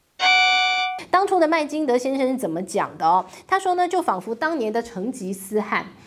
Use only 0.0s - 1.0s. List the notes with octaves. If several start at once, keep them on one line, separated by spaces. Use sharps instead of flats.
F#5 D6